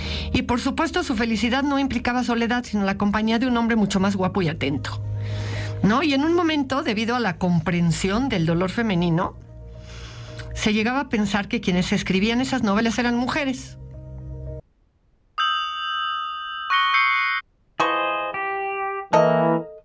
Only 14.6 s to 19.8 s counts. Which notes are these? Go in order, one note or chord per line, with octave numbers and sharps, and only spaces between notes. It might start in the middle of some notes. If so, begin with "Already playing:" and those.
D#6 E6 G6 F#7
C#6 F#6 A#6 C#7 G7
C#6 E6 G6 C7 C#7
E3 F3 G#4 C5 D#5 C#6
G4
E3 A#3 A4 A#4 D#5